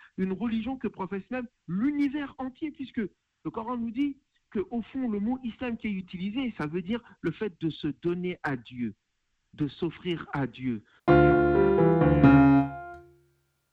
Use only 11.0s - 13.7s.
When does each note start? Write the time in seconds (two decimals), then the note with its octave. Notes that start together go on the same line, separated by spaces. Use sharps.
11.08 D2 F4
11.31 D2
11.55 G3
11.78 E3
12.01 D2
12.23 C#3